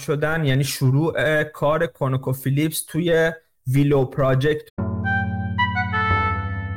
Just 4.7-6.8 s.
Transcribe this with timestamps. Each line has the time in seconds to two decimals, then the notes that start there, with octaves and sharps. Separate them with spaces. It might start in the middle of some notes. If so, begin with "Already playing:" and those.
4.78 F#2 A2
5.05 G5
5.58 B5
5.76 F#5
5.93 A4
6.10 E2 G2